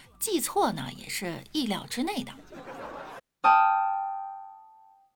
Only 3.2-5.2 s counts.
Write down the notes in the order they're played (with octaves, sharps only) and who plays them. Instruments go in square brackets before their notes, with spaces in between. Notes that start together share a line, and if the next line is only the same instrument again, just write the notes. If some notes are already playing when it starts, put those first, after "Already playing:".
[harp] G5 A5 D#6 F6